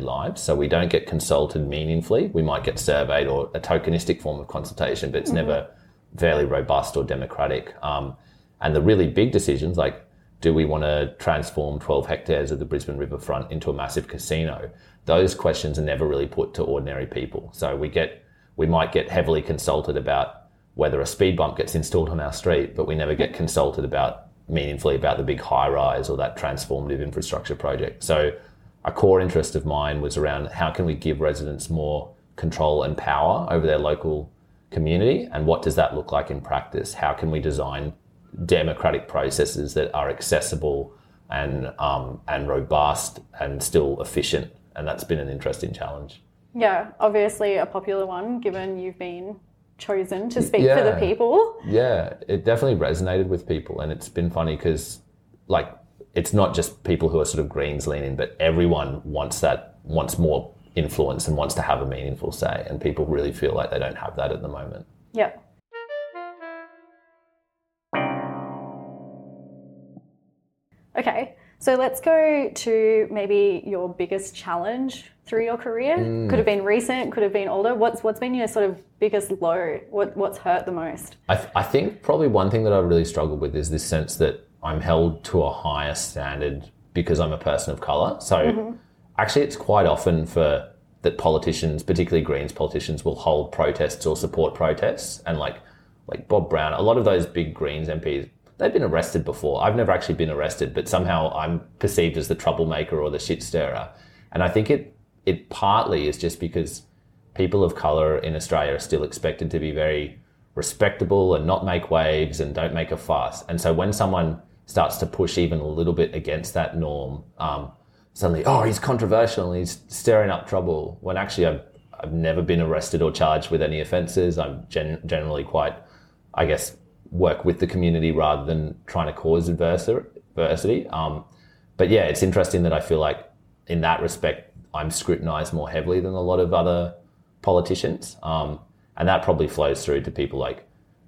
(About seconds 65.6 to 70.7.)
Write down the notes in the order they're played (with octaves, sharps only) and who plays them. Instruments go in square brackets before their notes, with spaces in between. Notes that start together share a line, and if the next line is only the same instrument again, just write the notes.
[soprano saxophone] A#4
D5
F4
E4
[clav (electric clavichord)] C2 C#3 D#4 F4 D5 G5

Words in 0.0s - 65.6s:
lives. So we don't get consulted meaningfully. We might get surveyed or a tokenistic form of consultation, but it's mm-hmm. never fairly robust or democratic. Um, and the really big decisions like Do we want to transform 12 hectares of the Brisbane riverfront into a massive casino? Those questions are never really put to ordinary people. So we get, we might get heavily consulted about whether a speed bump gets installed on our street, but we never get consulted about meaningfully about the big high rise or that transformative infrastructure project. So a core interest of mine was around how can we give residents more control and power over their local community and what does that look like in practice? How can we design democratic processes that are accessible and um, and robust and still efficient? And that's been an interesting challenge. Yeah, obviously a popular one given you've been chosen to speak yeah. for the people. Yeah, it definitely resonated with people, and it's been funny because, like, it's not just people who are sort of Greens leaning, but everyone wants that, wants more influence and wants to have a meaningful say, and people really feel like they don't have that at the moment. Yeah.